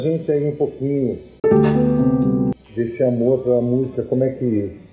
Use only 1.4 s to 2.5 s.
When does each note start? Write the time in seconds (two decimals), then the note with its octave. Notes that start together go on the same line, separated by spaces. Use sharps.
1.44 A4
1.51 D2 G4
1.75 B3
1.99 C3
2.22 G3